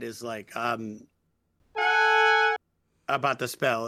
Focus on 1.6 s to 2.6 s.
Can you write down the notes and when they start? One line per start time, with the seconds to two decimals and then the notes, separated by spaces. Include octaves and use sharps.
1.77 A4 F#5 G#5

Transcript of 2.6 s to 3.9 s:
about the spell